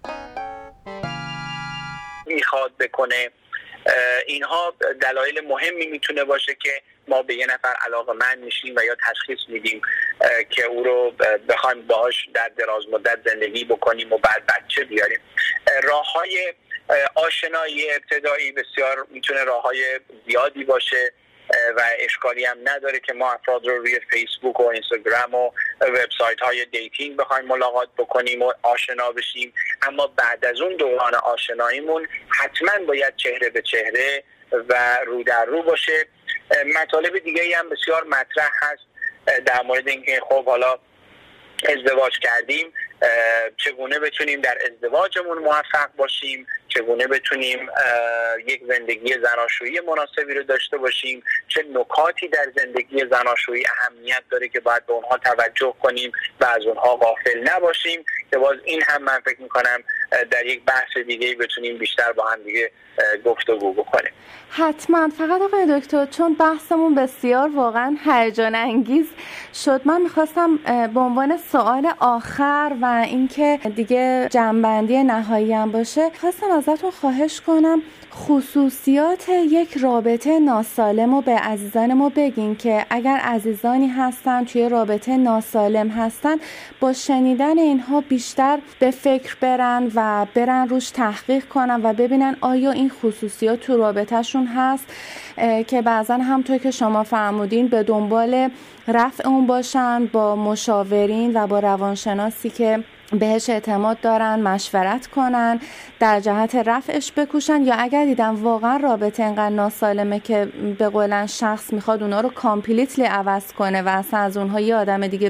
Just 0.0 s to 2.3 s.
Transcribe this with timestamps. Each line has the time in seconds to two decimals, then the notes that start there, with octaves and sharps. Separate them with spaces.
0.04 B3 C#4 D#4 G#5
0.37 C#4 A4 C#5 G5
0.86 G3 A4 B5 C6
1.03 C#3 E3 A#3 F5 G#5 B5 D6 F6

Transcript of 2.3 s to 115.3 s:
می‌خواد بکنه. اینها دلایل مهمی می‌تونه باشه که ما به یه نفر علاقه من میشیم و یا تشخیص میدیم که او رو بخوایم باهاش در دراز مدت زندگی بکنیم و بعد بچه بیاریم. راه های آشنایی ابتدایی بسیار می‌تونه راه های زیادی باشه. و اشکالی هم نداره که ما افراد رو روی فیسبوک و اینستاگرام و وبسایت های dating بخوایم ملاقات بکنیم و آشنا بشیم. اما بعد از اون دوران آشناییمون حتما باید چهره به چهره و رو در رو باشه. مطالب دیگه هم بسیار مطرح هست. در مورد اینکه خب حالا ازدواج کردیم چگونه بتونیم در ازدواجمون موفق باشیم؟ چگونه بتونیم یک زندگی زناشویی مناسبی رو داشته باشیم؟ چه نکاتی در زندگی زناشویی اهمیت داره که باید به اونها توجه کنیم و از اونها غافل نباشیم؟ که باز این هم من فکر می‌کنم در یک بحث دیگه بتونیم بیشتر با هم دیگه گفتگو بکنیم. حتما. فقط آقای دکتر چون بحثمون بسیار واقعا هیجان انگیز شد من می‌خواستم به عنوان سوال آخر و اینکه دیگه جنبندی نهایی هم باشه خواستم ازتون خواهش کنم خصوصیات یک رابطه ناسالم رو به عزیزان ما بگین که اگر عزیزانی هستن توی رابطه ناسالم هستن با شنیدن اینها بیشتر به فکر برن و برن روش تحقیق کنن و ببینن آیا این خصوصیات تو رابطهشون هست که بعضا همطور که شما فرمودین به دنبال رفع اون باشن با مشاورین و با روانشناسی که بهش اعتماد دارن مشورت کنن در جهت رفعش بکوشن. یا اگر دیدن واقعا رابطه انقدر ناسالمه که به قولن شخص می‌خواد اونا رو کامپلیتلی عوض کنه و اصلا از اونها یه آدم دیگه